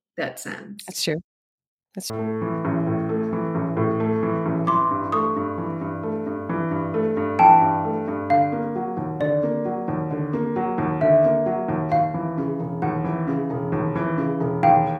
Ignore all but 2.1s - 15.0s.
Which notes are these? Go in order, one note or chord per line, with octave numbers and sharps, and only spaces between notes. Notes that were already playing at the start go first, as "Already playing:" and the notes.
Already playing: A2
A3
E3
A1
A2
A3
E3
A1
A2
A3
E3
A1
E3 C6 D6
G2
A3 C#6 D#6
G2
E3
G2
A3
G2
E3
G2
A3
G2
E3 G5 A5
G2
A3
G2
D3 F5
A#3
F#3
D#2
D3 D5
A#3
F#3
D#2
D3
A#3
F#3
D#2
D3 E5
A#3
F#3
D#2
D#2 F5
E3
C#3
E1
D#2 F#5
E3
C#3
E1
D#2
E3
C#3
E1
D#2 F5 G5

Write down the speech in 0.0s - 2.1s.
that sends. That's true. That's